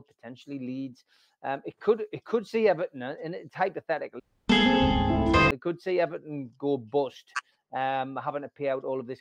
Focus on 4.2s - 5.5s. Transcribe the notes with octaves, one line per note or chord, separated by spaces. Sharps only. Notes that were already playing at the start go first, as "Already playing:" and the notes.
G#3 A#3 B3 G#4 A4
C4
D#1 C#2 G#2
A3 E4
D2 G2 F4 C5 D#5